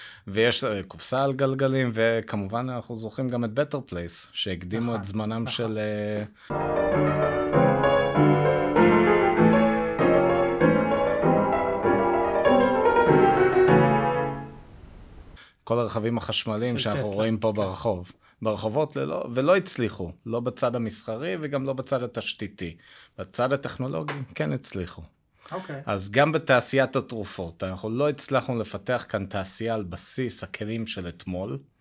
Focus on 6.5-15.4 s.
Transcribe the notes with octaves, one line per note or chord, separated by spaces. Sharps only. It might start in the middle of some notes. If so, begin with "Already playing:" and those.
Already playing: F2 D3 G3 A#3
D#5
D5
F#2 D3 F#3 C#5
D#5
D5
C#3 E3 G#3 C4 C#5
C#5
G2 D3 F#3
C5
G#2 F3 A3 A#4
A4
G#4
G4
A2 E3 A3 A4
C#5
C3 F3 A#3 C#4 D#5
C#5
C#5
G#2 E3 A3 C#4 C5
C#5
D5
G#2 E3 G3 C4 D#5
E5
A#2 G3 A#3 C#4 D5
E5
E5
D#5
D5
B2 G3 C4 C#5
C5
A4
A#4
A#4
C3 D#3 F#3 A4
G4
F#4
F#4
C#3 E3 A3 C#4